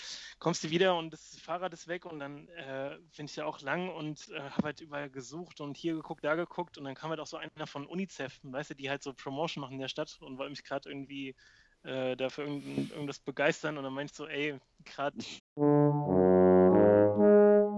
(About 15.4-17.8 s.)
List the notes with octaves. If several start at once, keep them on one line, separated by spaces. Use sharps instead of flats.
D3
F#2
G#2
G#3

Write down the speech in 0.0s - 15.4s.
kommst du wieder und das Fahrrad ist weg und dann äh, bin ich ja auch lang und äh, habe halt überall gesucht und hier geguckt, da geguckt und dann kam halt auch so einer von UNICEF, weißt du, die halt so Promotion machen in der Stadt und wollte mich gerade irgendwie äh, dafür irgend, irgendwas begeistern und dann ich so, ey, gerade